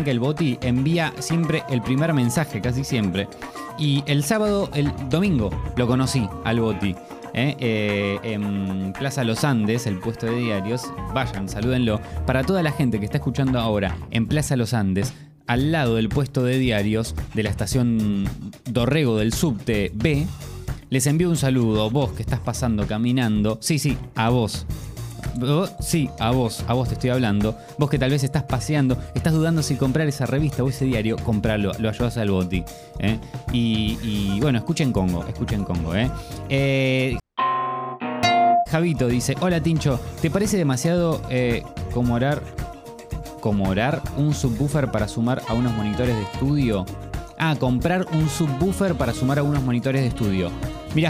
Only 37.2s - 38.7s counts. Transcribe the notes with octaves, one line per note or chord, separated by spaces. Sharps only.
C3 F#4 C6
B2 D#3 D#4
F4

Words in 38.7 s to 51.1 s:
Javito dice, hola Tincho, ¿te parece demasiado eh, como orar, un subwoofer para sumar a unos monitores de estudio? Ah, comprar un subwoofer para sumar a unos monitores de estudio. Mira,